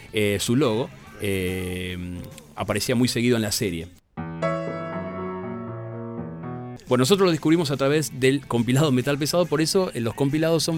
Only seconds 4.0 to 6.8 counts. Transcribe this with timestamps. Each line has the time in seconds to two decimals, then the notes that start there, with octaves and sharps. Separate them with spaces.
4.17 E2
4.42 E3 C#5 E5
4.67 G1
4.92 F#2
5.18 F#3
5.43 A#1
5.67 A#2
5.92 A#3
6.17 E2
6.43 B2